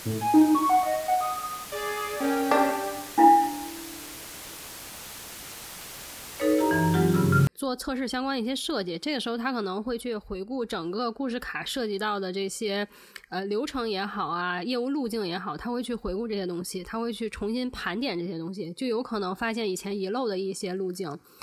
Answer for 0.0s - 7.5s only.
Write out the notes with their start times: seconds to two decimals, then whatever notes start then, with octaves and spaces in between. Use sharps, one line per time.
0.05 A2
0.21 G#5
0.34 D#4
0.55 C#6
0.70 F#5
0.83 D#5
1.08 F#5
1.21 D#6
1.72 G#4 D5
2.20 C#4 A#4 G5
2.51 D4 G4
3.18 D4 E4 F5
6.40 D#4 A4 B4 C#5
6.58 E4 G4 D#5 A#5
6.71 F#2 E3
6.94 F#3 G#3 C4 F4 G4 F#5
7.14 G2 C#3 C#4 G#4 E6
7.32 C#3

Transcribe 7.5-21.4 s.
做测试相关的一些设计，这个时候他可能会去回顾整个故事卡涉及到的这些呃流程也好啊，业务路径也好，他会去回顾这些东西，他会去重新盘点这些东西，就有可能发现以前遗漏的一些路径。